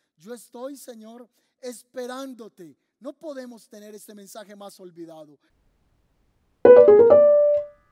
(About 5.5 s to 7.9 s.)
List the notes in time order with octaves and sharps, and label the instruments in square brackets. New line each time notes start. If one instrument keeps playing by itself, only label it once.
[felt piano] B4
D5
G#4
A#4
D5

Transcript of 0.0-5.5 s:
Yo estoy, Señor, esperándote. No podemos tener este mensaje más olvidado.